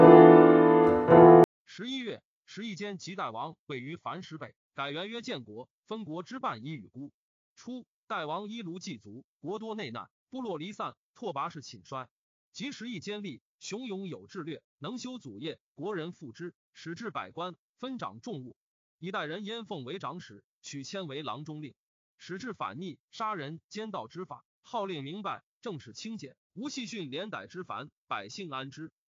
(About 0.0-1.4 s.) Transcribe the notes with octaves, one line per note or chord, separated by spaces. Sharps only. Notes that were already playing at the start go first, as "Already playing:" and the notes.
Already playing: E3 B3 D4 F4 A4
E3 B3 F4 A4